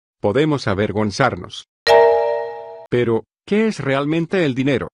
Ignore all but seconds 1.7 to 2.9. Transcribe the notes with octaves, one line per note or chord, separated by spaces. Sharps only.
A#4 D5 E5 G#5 A#5